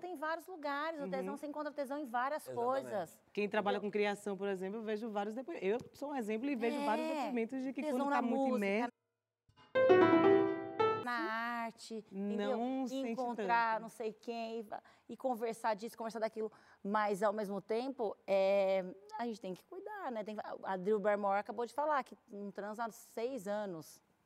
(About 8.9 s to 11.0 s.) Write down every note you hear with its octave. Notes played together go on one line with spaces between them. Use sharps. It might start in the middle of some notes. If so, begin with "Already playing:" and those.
C5
F#4
E4
E4
G4
A4